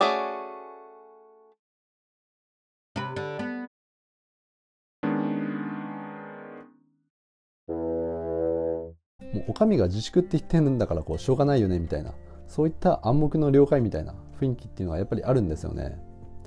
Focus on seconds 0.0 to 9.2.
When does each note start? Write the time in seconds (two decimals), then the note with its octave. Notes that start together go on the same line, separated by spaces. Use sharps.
0.01 A3 C#4 F#4 G#4 D5
2.96 C3 B4
3.16 D3
3.39 B3
5.03 D#3 G#3 B3 C#4 D4
7.70 E2